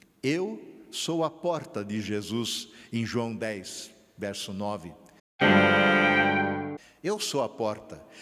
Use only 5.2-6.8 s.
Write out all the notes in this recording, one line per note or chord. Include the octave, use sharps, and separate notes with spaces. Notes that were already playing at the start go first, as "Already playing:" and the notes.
G2 D3 F3 F#3 G#3 G5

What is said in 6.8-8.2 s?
Eu sou a porta.